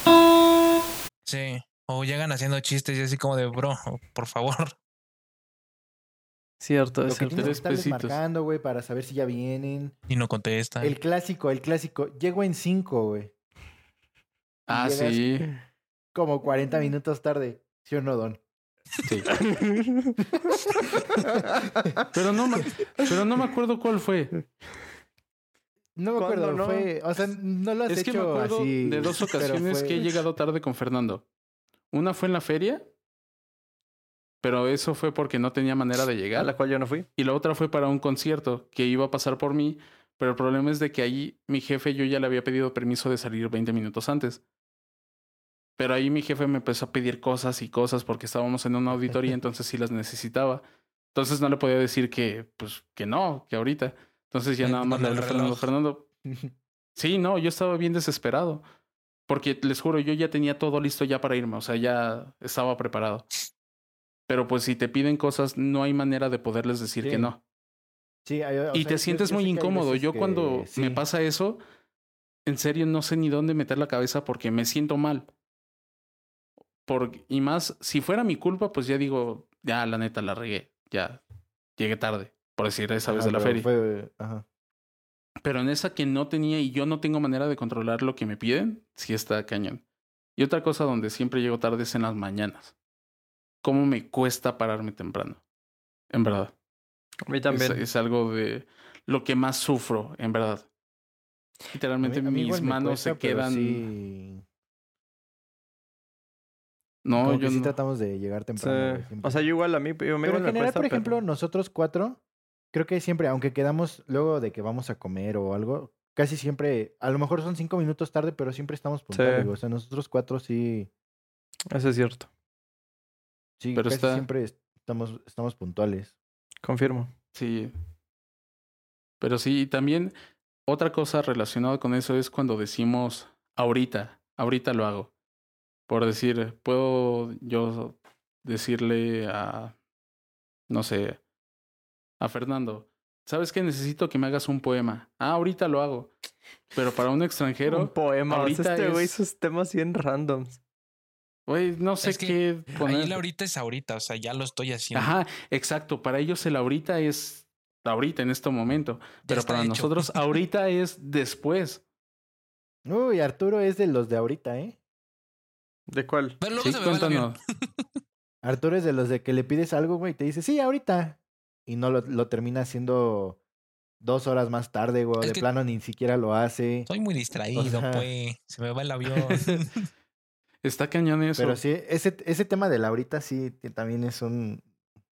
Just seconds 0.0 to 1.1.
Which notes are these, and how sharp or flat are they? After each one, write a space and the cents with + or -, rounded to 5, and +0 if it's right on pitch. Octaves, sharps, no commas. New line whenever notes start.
E4 +25